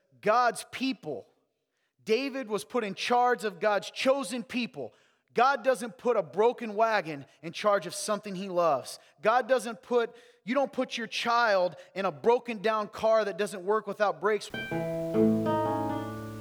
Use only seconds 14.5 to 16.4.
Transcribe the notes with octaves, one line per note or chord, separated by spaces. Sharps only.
G5
E3
A2
D#4
C#4
D4